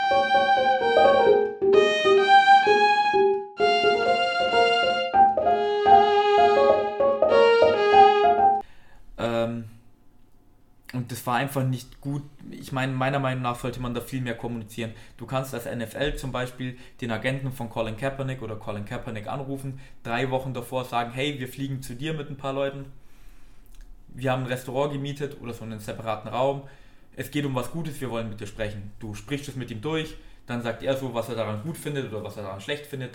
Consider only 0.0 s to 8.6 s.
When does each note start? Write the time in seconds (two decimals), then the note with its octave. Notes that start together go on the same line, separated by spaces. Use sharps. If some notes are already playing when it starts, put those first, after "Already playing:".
Already playing: G5
0.11 C#5
0.34 C#5
0.57 C5
0.80 A#4 G5
0.97 D#5
1.05 C#5
1.12 C5
1.19 A#4
1.26 G#4
1.62 G4
1.74 G#4 D#5
2.05 G4
2.21 G5
2.66 G#4 G#5
3.13 G4
3.60 G#4 F5
3.83 G#4
3.95 A#4
4.06 C5 F5
4.40 C5
4.52 A#4 F5
4.83 C5
5.14 G5
5.37 D#5
5.45 G#4 F5
5.86 G5
5.91 F5
6.38 F5
6.56 C#5
6.69 D#5
7.00 C#5
7.22 D#5
7.30 A#4 C#5
7.62 D#5
7.77 G#4
7.92 G5
8.23 F5
8.38 G5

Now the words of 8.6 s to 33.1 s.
Ähm, und das war einfach nicht gut. Ich meine, meiner Meinung nach sollte man da viel mehr kommunizieren. Du kannst als NFL zum Beispiel den Agenten von Colin Kaepernick oder Colin Kaepernick anrufen, drei Wochen davor sagen, hey, wir fliegen zu dir mit ein paar Leuten. Wir haben ein Restaurant gemietet oder so einen separaten Raum. Es geht um was Gutes, wir wollen mit dir sprechen. Du sprichst es mit ihm durch, dann sagt er so, was er daran gut findet oder was er daran schlecht findet,